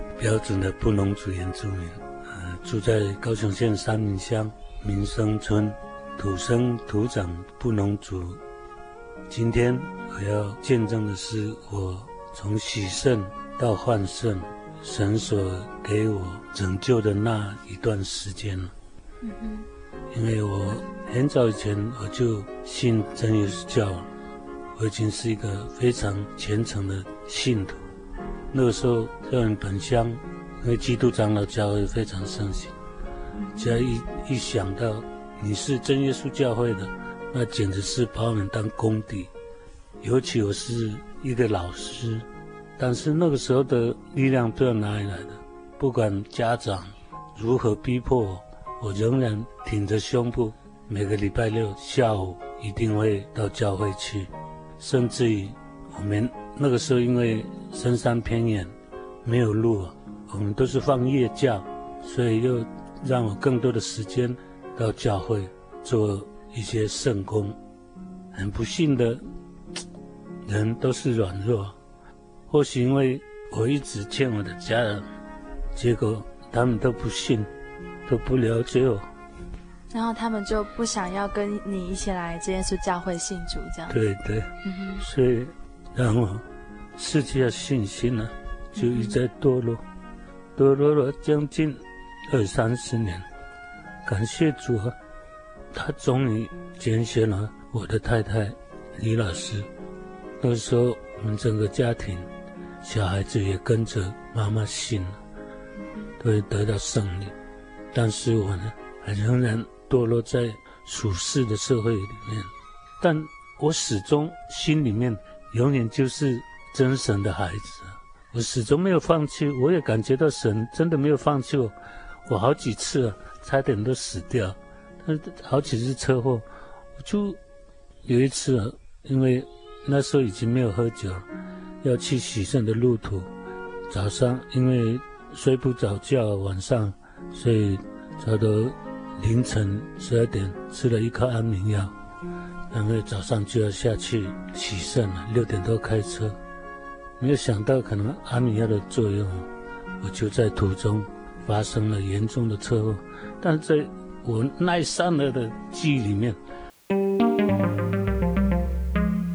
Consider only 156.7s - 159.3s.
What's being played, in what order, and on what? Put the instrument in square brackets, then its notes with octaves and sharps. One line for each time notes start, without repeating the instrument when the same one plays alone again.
[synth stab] G3 [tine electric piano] G4
[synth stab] A#3 [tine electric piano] D4
[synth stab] G#3
[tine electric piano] G#2 [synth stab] G3
[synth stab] G3
F3
[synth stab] F3 [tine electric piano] G4
[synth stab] G3
[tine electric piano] C2 [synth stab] G3
[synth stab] F3
[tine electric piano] C2 [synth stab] G3
[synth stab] F3
[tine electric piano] C2
[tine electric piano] F3 [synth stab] G#3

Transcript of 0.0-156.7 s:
标准的布农族原住民，呃，住在高雄县三民乡民生村。土生土长布农族，今天我要见证的是我从洗肾到换肾，神所给我拯救的那一段时间。嗯哼，因为我很早以前我就信真耶稣教，我已经是一个非常虔诚的信徒。那个时候在我们本乡，因为基督长老教会非常盛行，只要一一想到。你是真耶稣教会的，那简直是把我们当公敌。尤其我是一个老师，但是那个时候的力量不知道哪里来的，不管家长如何逼迫我，我仍然挺着胸部，每个礼拜六下午一定会到教会去。甚至于我们那个时候因为深山偏远，没有路，我们都是放夜教，所以又让我更多的时间。到教会做一些圣工，很不幸的人都是软弱，或许因为我一直欠我的家人，结果他们都不信，都不了解我，然后他们就不想要跟你一起来这耶稣教会信主，这样。对对，嗯，所以让我失去了信心了，就一再堕落，堕落了将近二三十年。感谢主啊，他终于拣选了我的太太李老师。那时候我们整个家庭，小孩子也跟着妈妈信了，都会得到胜利。但是我呢，还仍然堕落在属世的社会里面。但我始终心里面永远就是真神的孩子，我始终没有放弃。我也感觉到神真的没有放弃我，我好几次啊。差点都死掉，但是好几次车祸，我就有一次，因为那时候已经没有喝酒，要去洗肾的路途，早上因为睡不着觉，晚上所以差不多凌晨十二点吃了一颗安眠药，然后早上就要下去洗肾了，六点多开车，没有想到可能安眠药的作用，我就在途中发生了严重的车祸。但在我耐伤了的记忆里面，